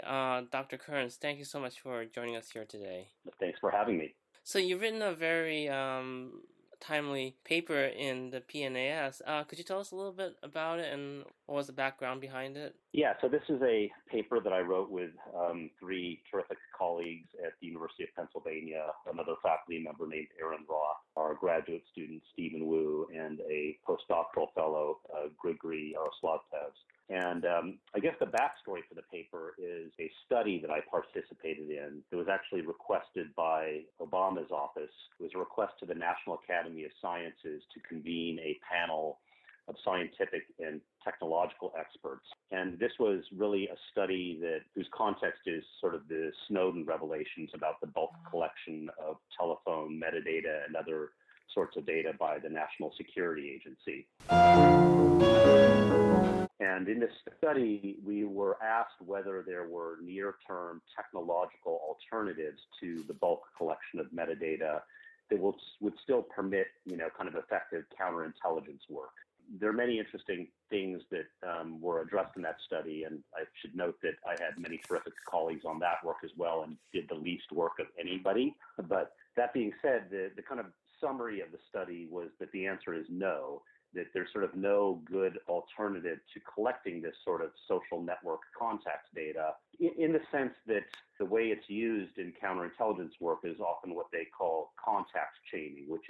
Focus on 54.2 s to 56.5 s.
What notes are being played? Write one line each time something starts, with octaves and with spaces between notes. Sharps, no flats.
F2 F5
D3 F3
F2
D3 F3
A2 C#5
G#3 C#4 G#4 B4
A2
G#3 C#4 G#4 B4
F#3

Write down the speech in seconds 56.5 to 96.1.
And in this study, we were asked whether there were near term technological alternatives to the bulk collection of metadata that will, would still permit, you know, kind of effective counterintelligence work. There are many interesting things that um, were addressed in that study, and I should note that I had many terrific colleagues on that work as well and did the least work of anybody. But that being said, the, the kind of summary of the study was that the answer is no that there's sort of no good alternative to collecting this sort of social network contact data in, in, the sense that the way it's used in counterintelligence work is often what they call contact chaining, which